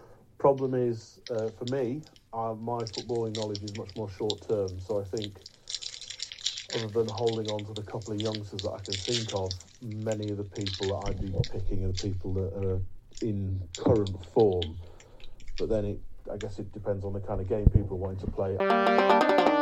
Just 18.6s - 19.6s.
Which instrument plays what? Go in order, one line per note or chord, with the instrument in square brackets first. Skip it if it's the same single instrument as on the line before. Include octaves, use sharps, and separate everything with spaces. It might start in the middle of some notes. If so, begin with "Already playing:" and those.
Already playing: [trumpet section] G3
[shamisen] A#3
A#3
C4
A#3 D4
[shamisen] C4 D#4 [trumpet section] D4
[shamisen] G3
F3
D#3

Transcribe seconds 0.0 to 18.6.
Problem is, uh, for me, uh, my footballing knowledge is much more short term. So I think, other than holding on to the couple of youngsters that I can think of, many of the people that I'd be picking are the people that are in current form. But then it, I guess it depends on the kind of game people are wanting to play.